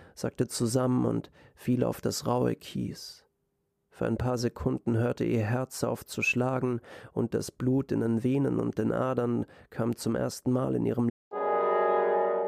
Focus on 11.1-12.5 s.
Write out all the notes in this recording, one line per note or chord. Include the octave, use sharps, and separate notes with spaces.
F#2 B2 G3 G#4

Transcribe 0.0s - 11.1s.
sackte zusammen und fiel auf das raue Kies. Für ein paar Sekunden hörte ihr Herz auf zu schlagen, und das Blut in den Venen und den Adern kam zum ersten Mal in ihrem